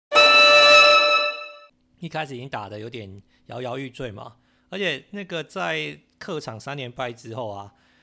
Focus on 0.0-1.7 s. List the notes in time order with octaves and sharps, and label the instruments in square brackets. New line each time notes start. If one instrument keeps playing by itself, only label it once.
[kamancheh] D5 E6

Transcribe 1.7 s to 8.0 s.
一开始已经打得有点摇摇欲坠嘛，而且那个在客场三连败之后啊，